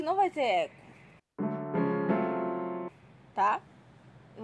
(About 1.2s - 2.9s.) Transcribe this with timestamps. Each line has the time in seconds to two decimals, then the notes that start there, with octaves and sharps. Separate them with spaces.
1.39 D3 F#3 A3
1.74 C#3 F3 G#3 C#4
2.09 F#3 A3 C4 F4